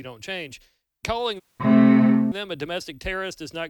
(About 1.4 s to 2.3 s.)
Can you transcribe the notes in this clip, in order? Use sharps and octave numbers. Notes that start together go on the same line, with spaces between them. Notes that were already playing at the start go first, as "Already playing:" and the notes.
C3 A3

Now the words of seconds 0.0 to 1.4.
don't change. Calling